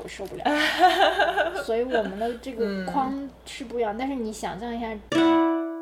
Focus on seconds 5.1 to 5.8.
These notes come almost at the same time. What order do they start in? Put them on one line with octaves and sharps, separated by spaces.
D5 E4 F#5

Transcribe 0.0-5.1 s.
我受不了。所以我们的这个框是不一样。但是你想象一下。